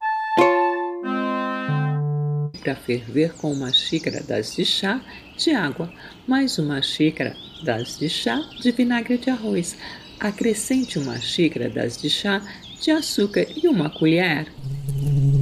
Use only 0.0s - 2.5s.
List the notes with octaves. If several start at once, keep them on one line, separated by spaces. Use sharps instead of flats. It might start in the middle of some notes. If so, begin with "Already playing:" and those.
A5
F4 C#5
G#3 C4
D3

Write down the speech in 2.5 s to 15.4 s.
para ferver com uma xícara das de chá de água, mais uma xícara das de chá de vinagre de arroz. Acrescente uma xícara das de chá de açúcar e uma colher.